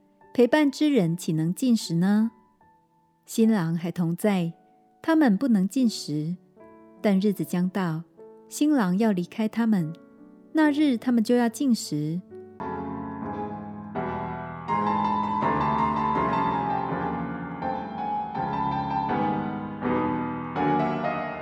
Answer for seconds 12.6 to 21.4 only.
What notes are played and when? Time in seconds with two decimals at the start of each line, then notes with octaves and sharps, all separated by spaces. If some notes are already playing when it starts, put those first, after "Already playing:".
Already playing: F2 C#3 F#3 A3 A5 B5
13.22 G#2 E3 G#3
13.95 E2 B2 G3 E5 F#5
14.68 G#2 E3 G#3 A#5 C6
14.87 A5 B5
15.04 A5 B5
15.23 A5 B5
15.41 D2 C3 E3 A3 D4 A#5 C6
15.60 A5 B5
15.78 A#5 C6
15.96 A5 B5
16.15 C2 C3 F3 A3 C#4 A#5 C6
16.29 A#5
16.33 A5 B5
16.51 G#5 A#5
16.70 G5 A5
16.88 E2 C#3 F3 A#3 D4
17.61 G2 E3 A3 C4 G5 A5
17.98 F#5 G#5
18.35 C#2 C#3 F3 G5 A5
18.53 A5 B5
18.71 G5 A5
18.90 G5 A5
19.08 G#2 D#3 G3 B3 F#5 G#5
19.82 E2 B2 G3 B3 D#4
20.55 D#2 D3 F#3 A#3 D4 F#5 G#5
20.79 E5 F#5
21.04 D#5 F5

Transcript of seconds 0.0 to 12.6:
陪伴之人岂能进食呢？新郎还同在，他们不能进食。但日子将到，新郎要离开他们，那日他们就要进食。